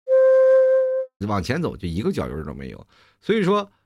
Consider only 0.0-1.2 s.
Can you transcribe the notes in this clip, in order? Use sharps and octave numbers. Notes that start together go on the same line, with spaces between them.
C5